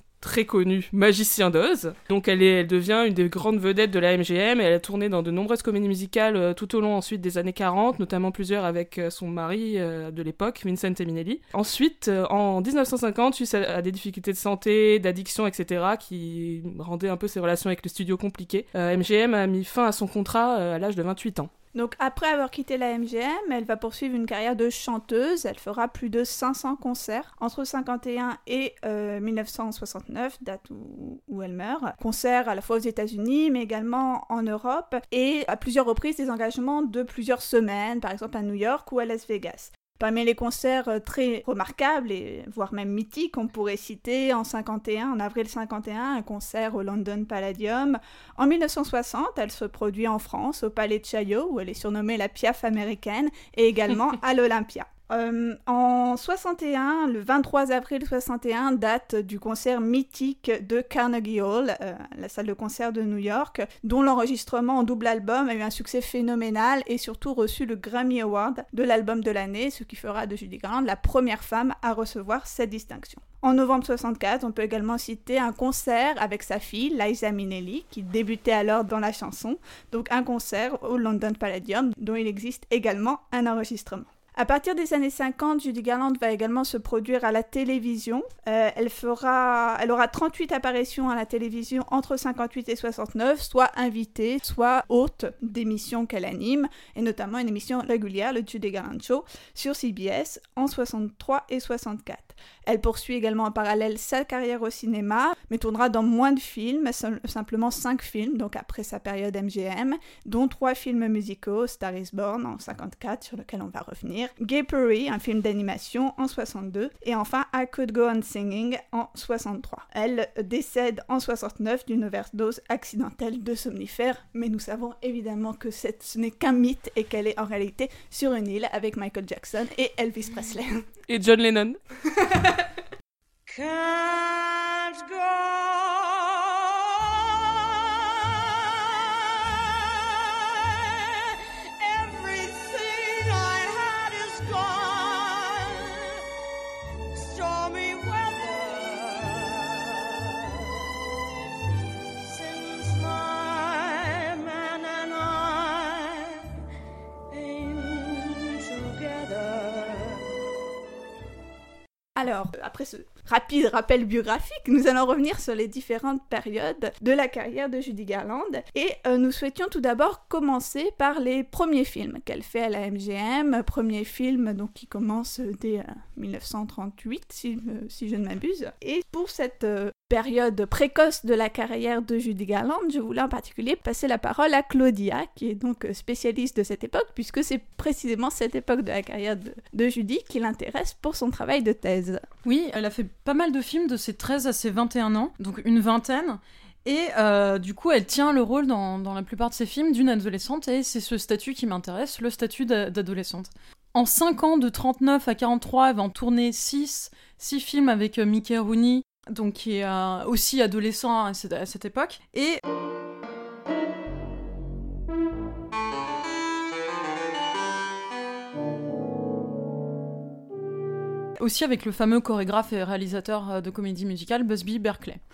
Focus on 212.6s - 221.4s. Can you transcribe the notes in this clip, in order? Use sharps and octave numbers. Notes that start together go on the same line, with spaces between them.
F3 D4 A#4
A#3
F#3 D#4 E4
F#1
E4
A1
A3
C#3
D4
E4
E3
F3
D#3
E3
D4
G3
B3
A#2 D3 D#3 D4
A2 D#3 A3 B3 C#4
D3 A3 B3 C#4
A#2 D3 G4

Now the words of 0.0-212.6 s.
très connu Magicien d'Oz. Donc elle, est, elle devient une des grandes vedettes de la MGM et elle a tourné dans de nombreuses comédies musicales euh, tout au long ensuite des années 40, notamment plusieurs avec euh, son mari euh, de l'époque, Vincent Eminelli. Ensuite, en 1950, suite à, des difficultés de santé, d'addiction, etc., qui rendaient un peu ses relations avec le studio compliquées, MGM a mis fin à son contrat à l'âge de 28 ans. Donc après avoir quitté la MGM, elle va poursuivre une carrière de chanteuse. Elle fera plus de 500 concerts entre 51 et euh, 1969, date où, où elle meurt. Concerts à la fois aux États-Unis, mais également en Europe, et à plusieurs reprises des engagements de plusieurs semaines, par exemple à New York ou à Las Vegas. Parmi les concerts euh, très remarquables et voire même mythiques, on pourrait citer en 51, en avril 51, un concert au London Palladium. En 1960, elle se produit en France, au Palais de Chaillot, où elle est surnommée la Piaf américaine, et également à l'Olympia. Euh, en 61, le 23 avril 61, date du concert mythique de Carnegie Hall, euh, la salle de concert de New York, dont l'enregistrement en double album a eu un succès phénoménal et surtout reçu le Grammy Award de l'album de l'année, ce qui fera de Judy Garland la première femme à recevoir cette distinction. En novembre 64, on peut également citer un concert avec sa fille, Liza Minnelli, qui débutait alors dans la chanson, donc un concert au London Palladium, dont il existe également un enregistrement. À partir des années 50, Judy Garland va également se produire à la télévision. Euh, elle, fera, elle aura 38 apparitions à la télévision entre 58 et 69, soit invitée, soit hôte d'émissions qu'elle anime, et notamment une émission régulière, le Judy Garland Show, sur CBS en 63 et 64. Elle poursuit également en parallèle sa carrière au cinéma, mais tournera dans moins de films, sim- simplement 5 films, donc après sa période MGM, dont 3 films musicaux, Star is Born en 54, sur lequel on va revenir, Gay Perry, un film d'animation en 62, et enfin I Could Go On Singing en 63. Elle décède en 69 d'une overdose accidentelle de somnifères, mais nous savons évidemment que cette- ce n'est qu'un mythe et qu'elle est en réalité sur une île avec Michael Jackson et Elvis Presley. Et John Lennon. Can't go Alors, après ce rapide rappel biographique, nous allons revenir sur les différentes périodes de la carrière de Judy Garland. Et euh, nous souhaitions tout d'abord commencer par les premiers films qu'elle fait à la MGM. Premier film donc, qui commence dès euh, 1938, si, euh, si je ne m'abuse. Et pour cette euh, période précoce de la carrière de Judy Garland, je voulais en particulier passer la parole à Claudia, qui est donc euh, spécialiste de cette époque, puisque c'est précisément cette époque de la carrière de, Judy qui l'intéresse pour son travail de thèse. Oui, elle a fait pas mal de films de ses 13 à ses 21 ans, donc une vingtaine. Et euh, du coup, elle tient le rôle dans, la plupart de ses films d'une adolescente, et c'est ce statut qui m'intéresse, le statut d'a- d'adolescente. En 5 ans, de 39 à 43, elle va en tourner 6, 6 films avec euh, Mickey Rooney, donc qui est euh, aussi adolescent à cette, à cette époque, et